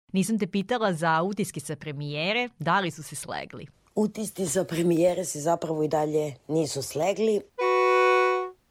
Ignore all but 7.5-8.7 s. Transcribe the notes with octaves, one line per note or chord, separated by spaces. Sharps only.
F#4 B4